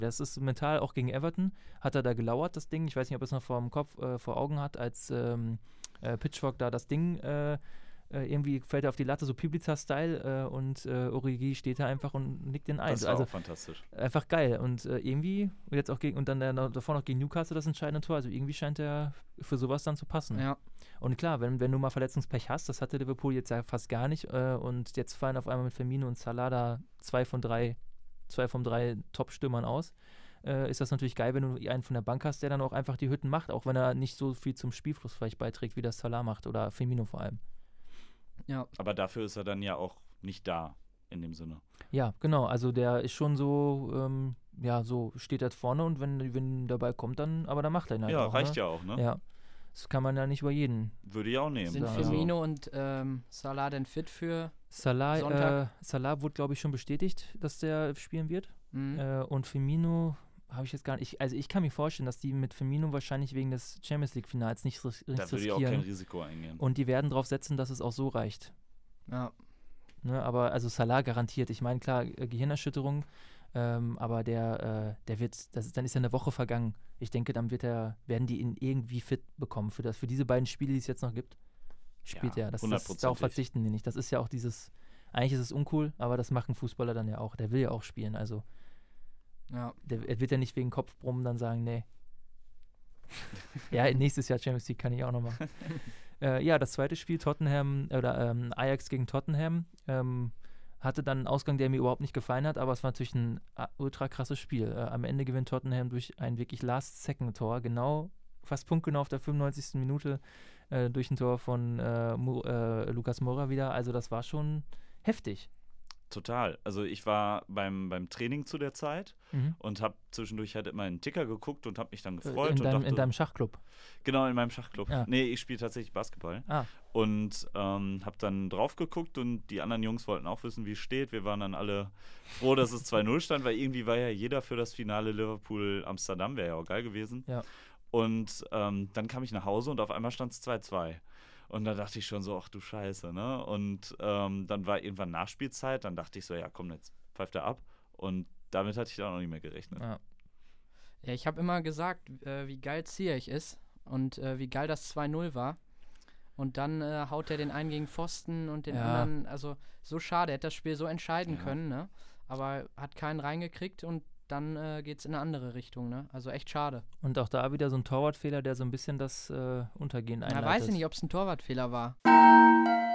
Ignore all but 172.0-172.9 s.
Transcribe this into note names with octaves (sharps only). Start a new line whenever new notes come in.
A#3 E4 G5 A#5 G6
F5